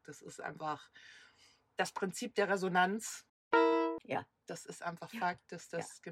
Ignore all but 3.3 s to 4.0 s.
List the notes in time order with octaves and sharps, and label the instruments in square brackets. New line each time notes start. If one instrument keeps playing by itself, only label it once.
[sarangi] E4 [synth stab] A#4